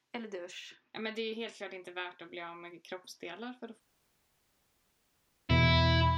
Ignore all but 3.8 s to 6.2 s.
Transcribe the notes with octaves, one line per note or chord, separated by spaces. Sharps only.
E2 B2 E4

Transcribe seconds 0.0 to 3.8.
Eller dusch. Ja, men det är helt klart inte värt att bli av med kroppsdelar för att